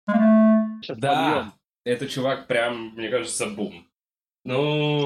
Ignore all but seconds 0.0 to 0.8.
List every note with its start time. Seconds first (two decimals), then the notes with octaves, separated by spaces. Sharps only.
0.08 G#3
0.13 A#3
0.18 A3